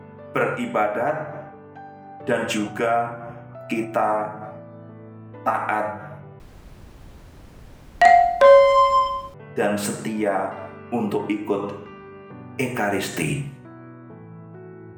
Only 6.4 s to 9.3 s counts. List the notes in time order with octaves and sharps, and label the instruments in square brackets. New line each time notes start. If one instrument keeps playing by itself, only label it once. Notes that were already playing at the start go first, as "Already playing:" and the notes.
[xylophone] F5 F#5
[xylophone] C#5 [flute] C6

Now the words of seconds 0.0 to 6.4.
beribadat, dan juga kita taat